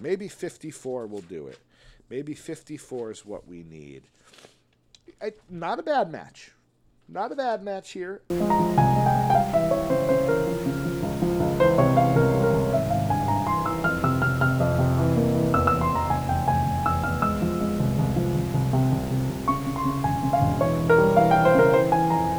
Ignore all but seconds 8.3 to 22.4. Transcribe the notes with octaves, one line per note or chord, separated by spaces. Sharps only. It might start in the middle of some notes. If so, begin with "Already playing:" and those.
Already playing: F3
G#3
A#5
F3
C2 G#5
G#3
G5
G#3
G5
G3 F5
E3 E5
E3 C#5
C#3 C5
C#3 C5
E3 A#4
F3
C#3
F3
C#2
F3
C#2
E3 C5
C3 C#5
E3 F5
C2 A#4
G3
A#4
C2
G#1 E5
G#1 F5
G2 G#5
G2 A#5
E3 C6
E3 E6
F2 F6
C3 E6
C3 F6
C3 F6
F2
C3
E3
A#3
E3
E2 E6
E6
E3
C6
E2 A#5
F1 G#5
E2 G5
F1 G#5
F1
E2 E6
E2 F6
G#3 E6
F3
G#3
C2
C2
F3
C2
C2
C3
C2
C3
C2
C#3 C#6
C#3
C6
C#3
E1 G#5
C#3
F5
E1
E3 C#5
E3
A#4
G3
E3 F5
G5
E3
C5
C#3 A#4
E3 C5
E3 G#5
F2 A#5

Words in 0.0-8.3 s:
Maybe 54 will do it. Maybe 54 is what we need. I, not a bad match. Not a bad match here.